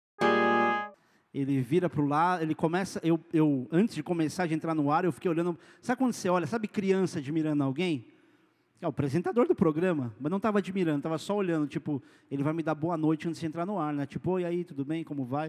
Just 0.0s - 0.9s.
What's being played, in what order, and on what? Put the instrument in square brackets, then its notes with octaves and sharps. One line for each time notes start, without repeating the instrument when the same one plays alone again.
[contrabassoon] A#2 [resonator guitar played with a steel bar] G3 [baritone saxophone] G#3 [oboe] G#4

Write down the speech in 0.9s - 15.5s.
ele vira para o lado, ele começa, eu, eu, antes de começar de entrar no ar, eu fiquei olhando, sabe quando você olha, sabe criança admirando alguém? É o apresentador do programa, mas não estava admirando, estava só olhando, tipo, ele vai me dar boa noite antes de entrar no ar, né? Tipo, e aí, tudo bem, como vai?